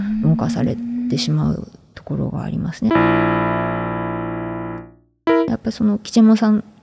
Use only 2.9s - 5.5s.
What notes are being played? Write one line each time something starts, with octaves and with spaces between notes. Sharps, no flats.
A#1 E4
E4 A#4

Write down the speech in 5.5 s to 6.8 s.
やっぱりその吉右衛門さん